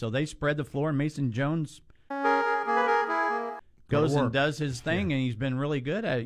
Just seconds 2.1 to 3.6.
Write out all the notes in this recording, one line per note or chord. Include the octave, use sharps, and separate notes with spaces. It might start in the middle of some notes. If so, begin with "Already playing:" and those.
Already playing: C#4
G#4 A#4
G#4
A#3 G#4
B4
G#4 A#4
E4 G#4
A#3